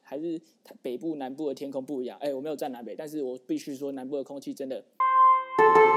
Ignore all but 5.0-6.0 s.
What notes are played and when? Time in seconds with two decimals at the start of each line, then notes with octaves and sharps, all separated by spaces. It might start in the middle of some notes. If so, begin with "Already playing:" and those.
Already playing: C5
5.58 A4
5.75 A4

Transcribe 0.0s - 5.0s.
还是北部、南部的天空不一样？哎，我没有站南北，但是我必须说，南部的空气真的